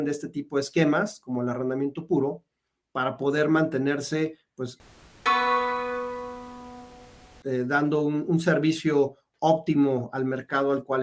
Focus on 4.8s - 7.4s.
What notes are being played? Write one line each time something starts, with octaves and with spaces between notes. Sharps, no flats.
B3 B4 C#6 E6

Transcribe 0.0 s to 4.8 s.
de este tipo de esquemas, como el arrendamiento puro, para poder mantenerse, pues,